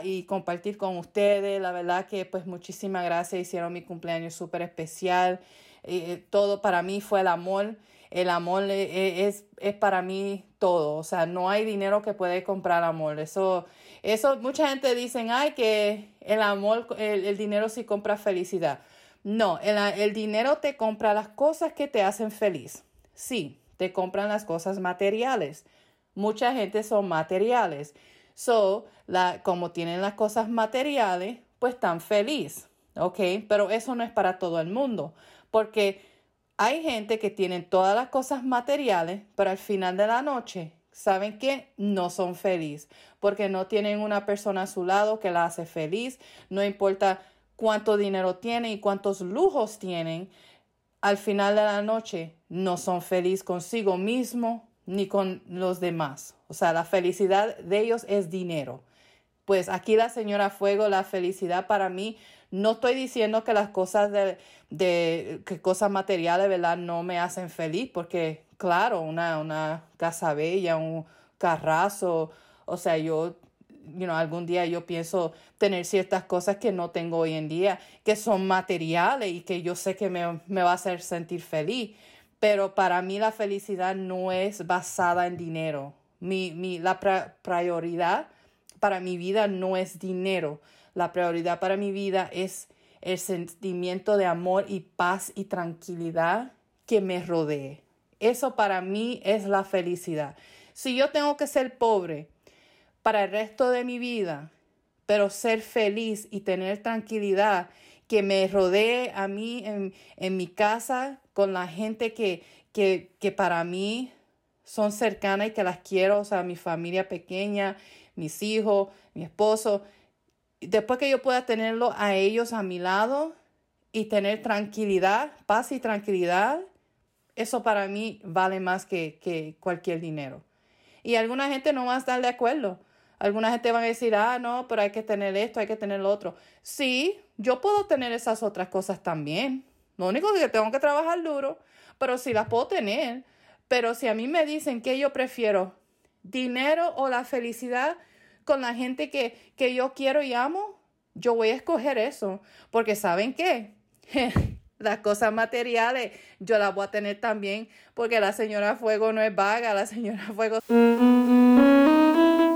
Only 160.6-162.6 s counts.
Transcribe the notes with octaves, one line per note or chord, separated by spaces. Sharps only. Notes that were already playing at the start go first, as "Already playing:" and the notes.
A#3
B3
B3
C#4
D#4
E4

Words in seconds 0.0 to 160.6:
y compartir con ustedes. La verdad que pues muchísimas gracias. Hicieron mi cumpleaños súper especial. Eh, todo para mí fue el amor. El amor eh, eh, es, es, para mí todo. O sea, no hay dinero que puede comprar amor. Eso, eso mucha gente dice, ay, que el amor, el, dinero sí compra felicidad. No, el, el dinero te compra las cosas que te hacen feliz. Sí, te compran las cosas materiales. Mucha gente son materiales. So, la, como tienen las cosas materiales, pues están feliz, ¿ok? Pero eso no es para todo el mundo, porque hay gente que tiene todas las cosas materiales, pero al final de la noche, ¿saben qué? No son felices, porque no tienen una persona a su lado que la hace feliz, no importa cuánto dinero tienen y cuántos lujos tienen, al final de la noche no son felices consigo mismo ni con los demás. O sea, la felicidad de ellos es dinero. Pues aquí la señora Fuego, la felicidad para mí, no estoy diciendo que las cosas de, de que cosas materiales, ¿verdad? No me hacen feliz, porque claro, una, una casa bella, un carrazo, o sea, yo, algún día yo pienso tener ciertas cosas que no tengo hoy en día, que son materiales y que yo sé que me, me va a hacer sentir feliz. Pero para mí la felicidad no es basada en dinero. Mi, mi, la prioridad para mi vida no es dinero. La prioridad para mi vida es el sentimiento de amor y paz y tranquilidad que me rodee. Eso para mí es la felicidad. Si yo tengo que ser pobre para el resto de mi vida, pero ser feliz y tener tranquilidad que me rodee a mí en, en mi casa con la gente que, que, que para mí son cercanas y que las quiero, o sea, mi familia pequeña, mis hijos, mi esposo. después que yo pueda tenerlo a ellos a mi lado y tener tranquilidad, paz y tranquilidad, eso para mí vale más que, que cualquier dinero. Y alguna gente no va a estar de acuerdo. Alguna gente va a decir, ah, no, pero hay que tener esto, hay que tener lo otro. Sí, yo puedo tener esas otras cosas también. Lo único que tengo que trabajar duro, pero sí las puedo tener. Pero si a mí me dicen que yo prefiero dinero o la felicidad con la gente que, que yo quiero y amo, yo voy a escoger eso. Porque ¿saben qué? las cosas materiales yo las voy a tener también porque la señora Fuego no es vaga, la señora Fuego